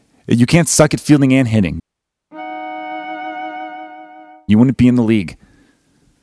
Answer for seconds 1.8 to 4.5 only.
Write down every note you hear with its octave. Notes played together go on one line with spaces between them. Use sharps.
D#4 F#5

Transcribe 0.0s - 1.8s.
You can't suck at fielding and hitting.